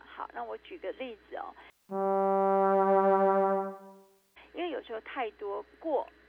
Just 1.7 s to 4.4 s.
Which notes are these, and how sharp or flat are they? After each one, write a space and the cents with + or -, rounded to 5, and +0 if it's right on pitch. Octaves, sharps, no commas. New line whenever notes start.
G3 -15